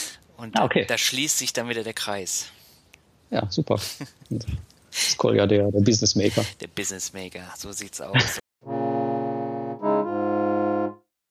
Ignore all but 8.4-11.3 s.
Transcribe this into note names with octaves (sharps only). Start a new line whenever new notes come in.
A#2 C#3
C#3 G#3 D#4 E4
G#2 F4